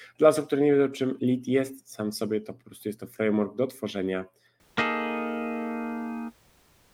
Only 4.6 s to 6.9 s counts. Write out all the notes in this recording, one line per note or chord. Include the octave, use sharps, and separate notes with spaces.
A#3 D#4 G#4 A4